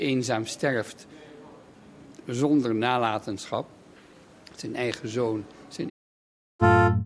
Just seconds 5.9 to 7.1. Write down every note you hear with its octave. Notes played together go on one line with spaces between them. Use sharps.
F#2 A2 F4 A4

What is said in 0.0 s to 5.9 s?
eenzaam sterft zonder nalatenschap. Zijn eigen zoon, zijn